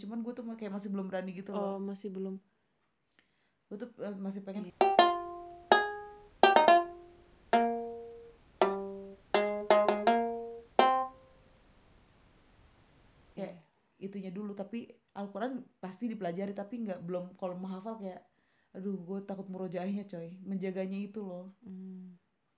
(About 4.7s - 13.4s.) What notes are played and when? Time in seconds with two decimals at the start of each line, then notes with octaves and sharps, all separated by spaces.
4.81 G4
4.99 F4
5.72 G#4
6.43 G4
6.56 D#4
6.68 F4
7.53 A#3
8.61 G3
9.34 G#3
9.70 G#3
9.88 G#3
10.07 A#3
10.79 C4